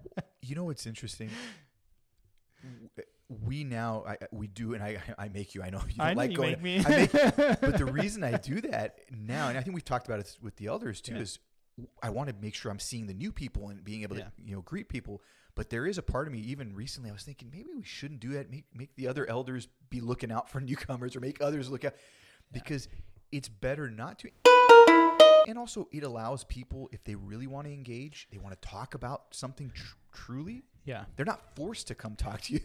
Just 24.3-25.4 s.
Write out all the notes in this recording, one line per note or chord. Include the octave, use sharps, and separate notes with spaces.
B4
A#4
E4
D#5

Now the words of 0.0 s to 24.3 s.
You know what's interesting? We now, I, we do, and I, I make you. I know you don't I know like you going. make me. I make, but the reason I do that now, and I think we've talked about it with the elders too, Yeah. is I want to make sure I'm seeing the new people and being able Yeah. to, you know, greet people. But there is a part of me, even recently, I was thinking maybe we shouldn't do that. Make make the other elders be looking out for newcomers, or make others look out, because it's better not to.